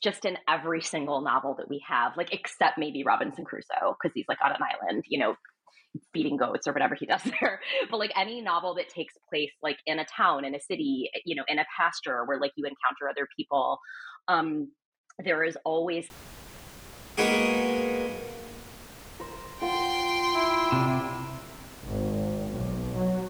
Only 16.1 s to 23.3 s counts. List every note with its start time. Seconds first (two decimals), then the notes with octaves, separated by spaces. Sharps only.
17.18 G#3 A#3 B3 D#4 F#4 G#4
19.20 A#4 C5
19.62 F4 A#4 F#5 G5 C6
20.34 E4
20.72 C3 D5 C6
21.84 G#1
22.51 B1
22.96 F#3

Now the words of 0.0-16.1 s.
just in every single novel that we have like except maybe robinson crusoe because he's like on an island you know feeding goats or whatever he does there. But like any novel that takes place like in a town in a city you know in a pasture where like you encounter other people um there is always